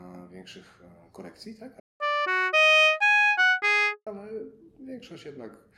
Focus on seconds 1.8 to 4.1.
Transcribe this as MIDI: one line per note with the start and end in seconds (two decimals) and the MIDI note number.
2.01 2.24 74
2.27 2.47 66
2.53 2.92 75
3.01 3.32 80
3.38 3.54 78
3.63 3.88 68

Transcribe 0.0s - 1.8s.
większych e, korekcji, tak?